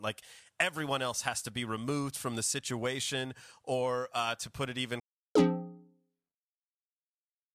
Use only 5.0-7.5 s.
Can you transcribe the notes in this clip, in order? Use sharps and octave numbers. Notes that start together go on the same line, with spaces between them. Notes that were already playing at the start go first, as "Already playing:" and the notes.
F3 C4 D4 G#4